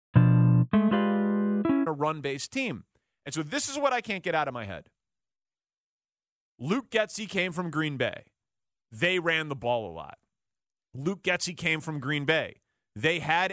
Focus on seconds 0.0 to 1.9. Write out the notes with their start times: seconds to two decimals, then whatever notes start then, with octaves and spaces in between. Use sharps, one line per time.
0.16 B2 F3 D4
0.73 G#3 A3
0.91 G#3 F4 G4 B4 D5 F5
1.65 C#4 E4